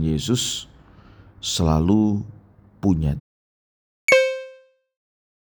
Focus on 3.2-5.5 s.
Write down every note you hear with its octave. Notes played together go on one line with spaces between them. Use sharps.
C5 C#7